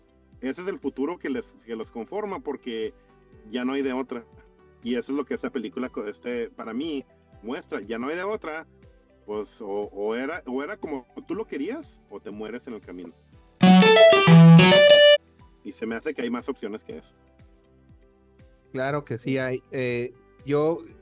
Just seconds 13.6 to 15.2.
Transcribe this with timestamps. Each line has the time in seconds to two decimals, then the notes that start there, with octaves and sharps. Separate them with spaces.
13.63 F#3
13.82 A4
13.96 E5
14.13 G4
14.27 E3
14.59 F#3
14.71 D5
14.90 D5